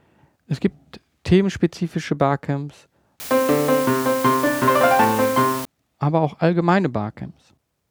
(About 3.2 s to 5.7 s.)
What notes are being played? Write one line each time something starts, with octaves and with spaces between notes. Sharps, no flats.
C4
D3
C4
C3
C4
C3 C6
D4
C3
C5
D5
C4 F5
G5
A2 A5
C4
C3 C6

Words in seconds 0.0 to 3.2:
Es gibt themenspezifische Barcamps,